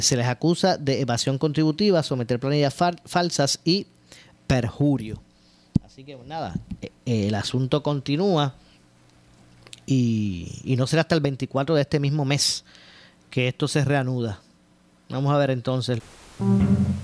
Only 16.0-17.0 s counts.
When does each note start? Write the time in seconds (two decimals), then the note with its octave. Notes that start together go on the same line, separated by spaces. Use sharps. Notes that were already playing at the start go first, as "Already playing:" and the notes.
16.40 A#2 G3
16.60 F#2 C#3 G#3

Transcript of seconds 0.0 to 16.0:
se les acusa de evasión contributiva, someter planillas falsas y perjurio. Así que, pues, nada, eh, el asunto continúa y, no será hasta el 24 de este mismo mes que esto se reanuda. Vamos a ver entonces